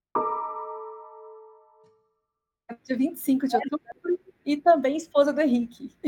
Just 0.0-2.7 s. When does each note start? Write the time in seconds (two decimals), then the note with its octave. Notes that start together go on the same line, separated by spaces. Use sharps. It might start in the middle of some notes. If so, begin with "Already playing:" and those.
0.15 A4 D#5 A#5 B5 D6 E6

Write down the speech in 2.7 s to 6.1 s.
dia 25 de outubro, e também esposa do Henrique.